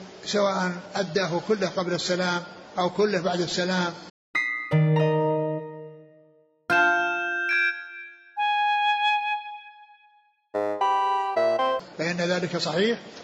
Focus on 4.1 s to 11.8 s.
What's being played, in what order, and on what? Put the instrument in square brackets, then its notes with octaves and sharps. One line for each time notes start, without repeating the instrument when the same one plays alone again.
[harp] D#6 B6 C7
D#3 D5
D#5 A#5
[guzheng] F4 A5 [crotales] F6 G6 E7
[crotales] G6 G#6 D7
[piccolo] G#5
[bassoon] G#2
[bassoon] G4 [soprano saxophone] B5
[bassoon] A#2 [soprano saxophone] E5
[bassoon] C4 [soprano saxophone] C5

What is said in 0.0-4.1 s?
سواء أداه كله قبل السلام أو كله بعد السلام